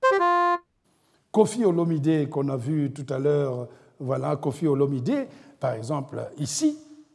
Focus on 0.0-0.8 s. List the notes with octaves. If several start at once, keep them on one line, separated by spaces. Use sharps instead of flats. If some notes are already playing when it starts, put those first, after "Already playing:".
C5
G4
F4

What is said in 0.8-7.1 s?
Kofi Olomide, qu'on a vu tout à l'heure, voilà, Kofi Olomide, par exemple, ici,